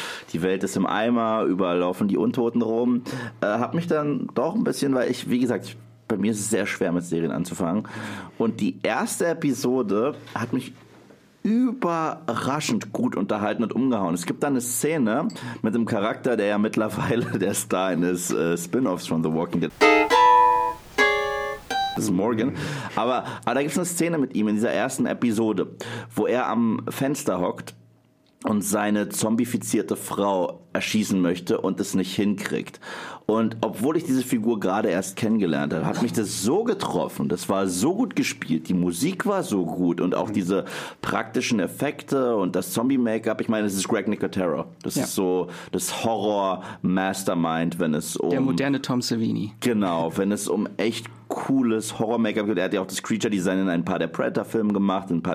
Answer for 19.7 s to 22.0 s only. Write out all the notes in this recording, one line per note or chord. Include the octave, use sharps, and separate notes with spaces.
D#4 G#4 A4 F5
E4 B4 A5 A#5
G#4 C#5 D5
G5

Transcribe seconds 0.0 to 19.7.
die Welt ist im Eimer, überall laufen die Untoten rum. Äh, habe mich dann doch ein bisschen, weil ich, wie gesagt, ich, bei mir ist es sehr schwer mit Serien anzufangen. Und die erste Episode hat mich überraschend gut unterhalten und umgehauen. Es gibt da eine Szene mit einem Charakter, der ja mittlerweile der Star eines äh, Spin-offs von The Walking Dead